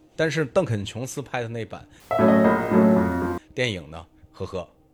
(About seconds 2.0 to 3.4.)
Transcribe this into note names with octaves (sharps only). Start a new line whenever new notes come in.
E5
A2 F#3 A3 C#4
D#5
A#1 D#5
A2 F#3 A3 C#4
F2
F3